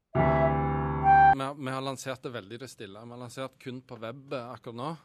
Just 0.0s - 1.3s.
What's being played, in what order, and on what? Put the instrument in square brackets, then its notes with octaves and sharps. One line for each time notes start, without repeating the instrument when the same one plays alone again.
[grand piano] D2 C3 E3 [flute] E5
[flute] G5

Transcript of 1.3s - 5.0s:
Vi har, vi har lansert det veldig det stille. Vi har lansert kun på web akkurat nå.